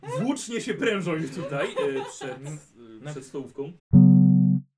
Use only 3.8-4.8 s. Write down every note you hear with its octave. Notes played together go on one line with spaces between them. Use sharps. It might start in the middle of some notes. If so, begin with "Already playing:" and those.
C#3 F#3 B3